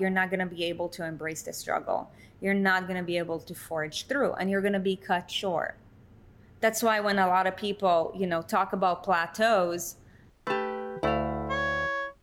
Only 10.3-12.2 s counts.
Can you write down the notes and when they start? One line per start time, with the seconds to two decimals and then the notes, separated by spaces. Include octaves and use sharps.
10.47 A3 G4 B4 A5
11.03 D2 A3 E4 F5
11.50 C#5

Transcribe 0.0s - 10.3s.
You're not going to be able to embrace the struggle. You're not going to be able to forge through and you're going to be cut short. That's why when a lot of people, you know, talk about plateaus,